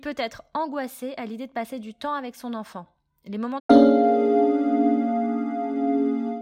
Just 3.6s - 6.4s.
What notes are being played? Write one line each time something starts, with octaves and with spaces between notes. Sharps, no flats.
A#3 C#4 D4 G#4 F5